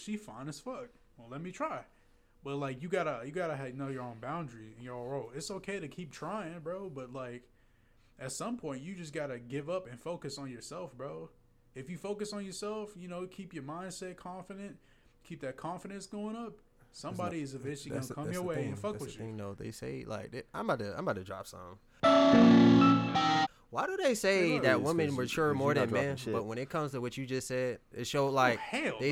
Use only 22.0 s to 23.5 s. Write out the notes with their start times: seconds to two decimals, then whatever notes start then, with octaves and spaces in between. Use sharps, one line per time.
22.04 C#4 D5 E5
22.33 A#2 F3
22.81 E6
23.15 D#4 G5